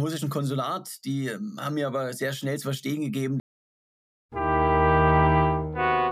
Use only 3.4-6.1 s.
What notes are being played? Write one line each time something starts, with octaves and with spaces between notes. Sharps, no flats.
D#2 D#3 E4 G4
C3 B3 F#4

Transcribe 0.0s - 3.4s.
russischen Konsulat, die ähm, haben mir aber sehr schnell zu verstehen gegeben,